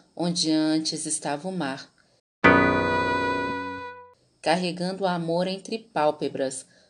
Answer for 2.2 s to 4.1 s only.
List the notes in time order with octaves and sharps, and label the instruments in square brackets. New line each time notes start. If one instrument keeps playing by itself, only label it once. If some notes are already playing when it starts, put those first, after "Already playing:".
[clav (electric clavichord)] A#1 D#3 B3 [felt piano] F#2 B6 D7 [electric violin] B4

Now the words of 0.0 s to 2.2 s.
onde antes estava o mar,